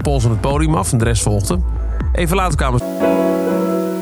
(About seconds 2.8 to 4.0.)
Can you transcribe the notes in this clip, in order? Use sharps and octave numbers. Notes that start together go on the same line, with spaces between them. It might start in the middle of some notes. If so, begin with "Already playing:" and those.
Already playing: F#3 C#4 E4 B4 E5
F#3 C#4 E4 B4 E5
F#3 E4 B4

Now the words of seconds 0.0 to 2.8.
Paulson het podium af en de rest volgde. Even later kwamen